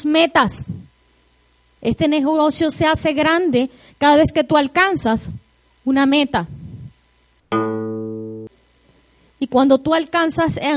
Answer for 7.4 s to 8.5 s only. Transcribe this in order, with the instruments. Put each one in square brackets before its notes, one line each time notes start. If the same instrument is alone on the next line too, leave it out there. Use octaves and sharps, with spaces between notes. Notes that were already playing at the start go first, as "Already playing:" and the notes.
[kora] A2